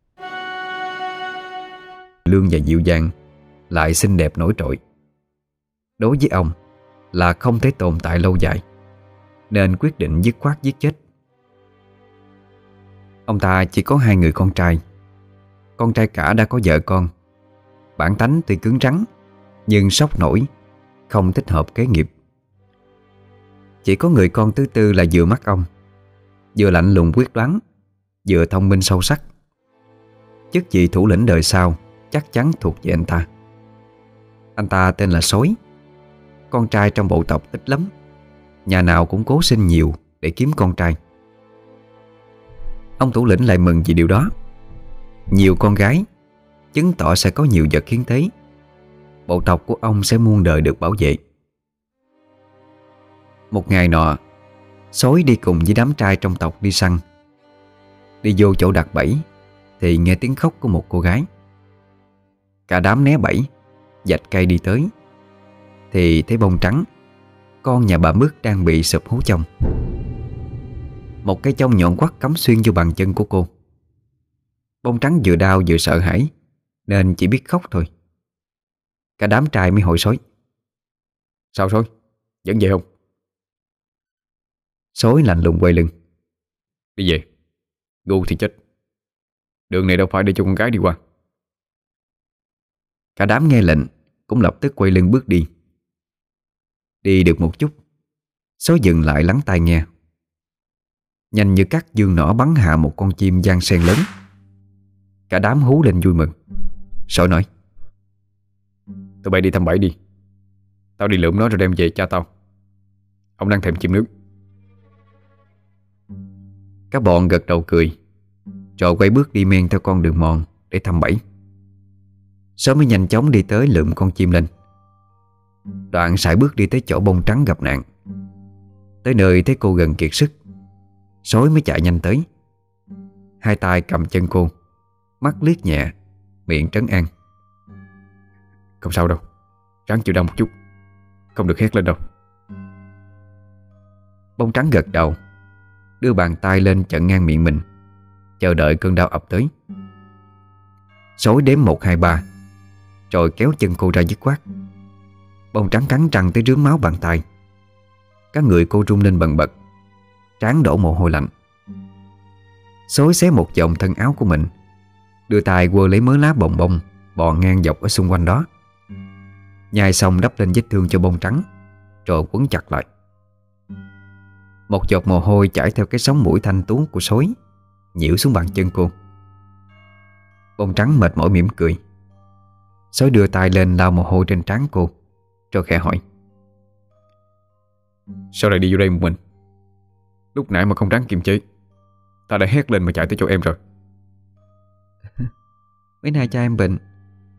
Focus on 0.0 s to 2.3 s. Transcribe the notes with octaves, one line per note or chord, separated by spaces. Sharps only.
F#4 F#5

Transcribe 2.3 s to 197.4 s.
lương và dịu dàng, Lại xinh đẹp nổi trội. Đối với ông Là không thể tồn tại lâu dài, Nên quyết định dứt khoát giết chết. Ông ta chỉ có hai người con trai. Con trai cả đã có vợ con. Bản tánh tuy cứng rắn, Nhưng sốc nổi, Không thích hợp kế nghiệp. Chỉ có người con thứ tư là vừa mắt ông, Vừa lạnh lùng quyết đoán, Vừa thông minh sâu sắc. Chức vị thủ lĩnh đời sau Chắc chắn thuộc về anh ta. Anh ta tên là Sói, Con trai trong bộ tộc ít lắm, Nhà nào cũng cố sinh nhiều Để kiếm con trai. Ông thủ lĩnh lại mừng vì điều đó. Nhiều con gái Chứng tỏ sẽ có nhiều vật hiến tế. Bộ tộc của ông sẽ muôn đời được bảo vệ. Một ngày nọ Sói đi cùng với đám trai trong tộc đi săn. Đi vô chỗ đặt bẫy Thì nghe tiếng khóc của một cô gái. Cả đám né bẫy Dạch cây đi tới. Thì thấy bông trắng, Con nhà bà Mướt đang bị sụp hố chồng. Một cái chông nhọn quắt cắm xuyên vô bàn chân của cô. Bông trắng vừa đau vừa sợ hãi, Nên chỉ biết khóc thôi. Cả đám trai mới hồi sói. Sao sói? Vẫn về không? Sói lạnh lùng quay lưng. Đi về. Ngu thì chết. Đường này đâu phải để cho con gái đi qua. Cả đám nghe lệnh, Cũng lập tức quay lưng bước đi. Đi được một chút, Sói dừng lại lắng tai nghe. Nhanh như cắt dương nỏ bắn hạ một con chim giang sen lớn. Cả đám hú lên vui mừng. Sói nói, Tụi bay đi thăm bẫy đi. Tao đi lượm nó rồi đem về cha tao. Ông đang thèm chim nước. Các bọn gật đầu cười. Rồi quay bước đi men theo con đường mòn Để thăm bẫy Sớm mới nhanh chóng đi tới lượm con chim lên. Đoạn sải bước đi tới chỗ bông trắng gặp nạn. Tới nơi thấy cô gần kiệt sức Sói mới chạy nhanh tới. Hai tay cầm chân cô Mắt liếc nhẹ Miệng trấn an. Không sao đâu Ráng chịu đau một chút Không được hét lên đâu. Bông trắng gật đầu Đưa bàn tay lên chặn ngang miệng mình Chờ đợi cơn đau ập tới. Sói đếm 1, 2, 3 Rồi kéo chân cô ra dứt khoát. Bông trắng cắn răng tới rướm máu bàn tay. Các người cô rung lên bần bật Trán đổ mồ hôi lạnh. Xối xé một vòng thân áo của mình, Đưa tay quơ lấy mớ lá bồng bông Bò ngang dọc ở xung quanh đó. Nhai xong đắp lên vết thương cho bông trắng, Rồi quấn chặt lại. Một giọt mồ hôi chảy theo cái sóng mũi thanh tú của sói Nhiễu xuống bàn chân cô. Bông trắng mệt mỏi mỉm cười. Sói đưa tay lên lau mồ hôi trên trán cô, Rồi khẽ hỏi. Sao lại đi vô đây một mình? Lúc nãy mà không ráng kiềm chế. Ta đã hét lên mà chạy tới chỗ em rồi. Mấy nay cha em bệnh